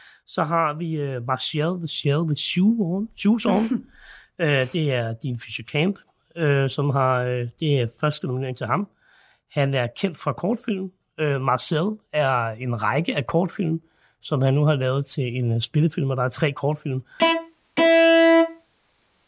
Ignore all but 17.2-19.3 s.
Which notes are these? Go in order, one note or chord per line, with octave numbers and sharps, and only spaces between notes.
E4
E4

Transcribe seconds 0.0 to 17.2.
Så har vi øh, Martial the Shell with Shoes On. øh, det er Dean Fisher Camp, øh, som har, øh, det er første nominering til ham. Han er kendt fra kortfilm, Øh, Marcel er en række af kortfilm, som han nu har lavet til en uh, spillefilm, og der er tre kortfilm,